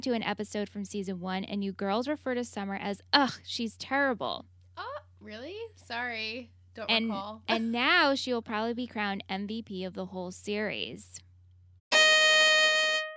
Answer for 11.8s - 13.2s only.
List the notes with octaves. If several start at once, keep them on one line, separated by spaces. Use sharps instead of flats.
D#5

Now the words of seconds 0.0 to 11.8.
to an episode from season one, and you girls refer to Summer as, ugh, she's terrible. Oh, really? Sorry. Don't And, recall. and now she will probably be crowned MVP of the whole series.